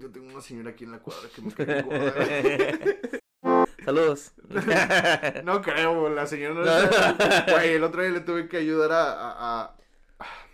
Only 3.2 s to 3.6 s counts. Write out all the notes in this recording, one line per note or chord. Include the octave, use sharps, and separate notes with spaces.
F3 A3 C4